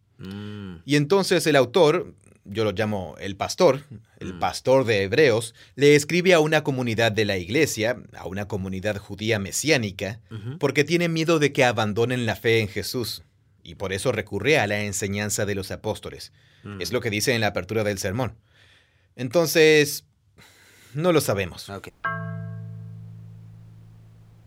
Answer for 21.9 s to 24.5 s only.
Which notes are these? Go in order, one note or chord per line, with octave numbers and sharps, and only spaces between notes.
A2 E3 E6